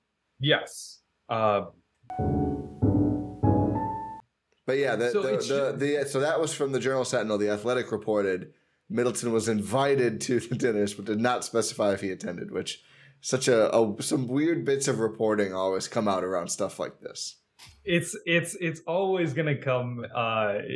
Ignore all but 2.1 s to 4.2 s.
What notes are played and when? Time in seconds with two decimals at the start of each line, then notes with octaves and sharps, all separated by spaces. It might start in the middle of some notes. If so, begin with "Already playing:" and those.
Already playing: F#5
2.19 E1 D2 C#3 G#3
2.82 B1 A2 G#3 B3 D4
3.43 B1 A2 G#3 B3 D4 G#5
3.75 A5